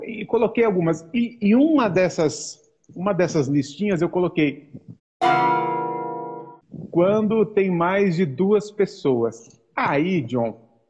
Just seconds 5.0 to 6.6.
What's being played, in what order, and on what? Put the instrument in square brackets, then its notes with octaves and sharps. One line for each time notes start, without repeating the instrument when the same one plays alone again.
[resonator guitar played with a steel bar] C#3 E3 G3 A#3 F4 F#5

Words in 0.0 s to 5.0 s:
E coloquei algumas. E, e uma dessas. Uma dessas listinhas eu coloquei